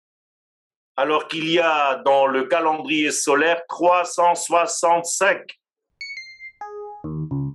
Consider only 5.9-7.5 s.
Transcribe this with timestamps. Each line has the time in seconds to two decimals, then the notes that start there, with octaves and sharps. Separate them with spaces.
6.01 C#7
6.17 C7
6.61 G#4
7.04 D#2
7.31 C#2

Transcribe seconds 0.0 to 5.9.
alors qu'il y a dans le calendrier solaire 365